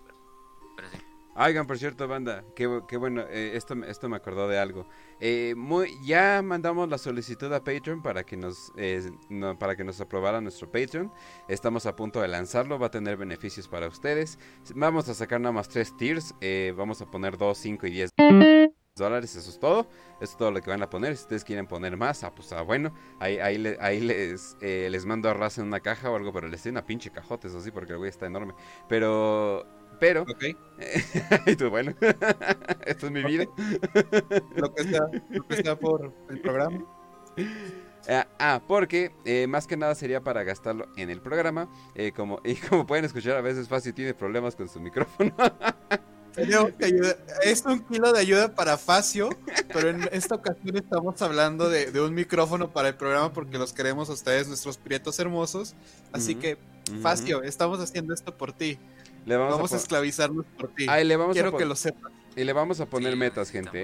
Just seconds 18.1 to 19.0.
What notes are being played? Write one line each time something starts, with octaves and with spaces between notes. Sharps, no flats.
D4
G3
D#4